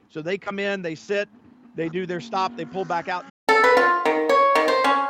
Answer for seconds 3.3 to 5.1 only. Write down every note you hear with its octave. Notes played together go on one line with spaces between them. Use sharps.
A4
B4
F4
D#3
C#5
D#3
C5
C#4